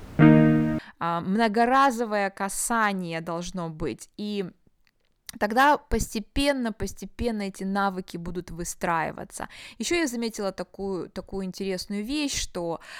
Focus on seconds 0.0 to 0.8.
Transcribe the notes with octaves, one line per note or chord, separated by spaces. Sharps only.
D#3 A#3 D#4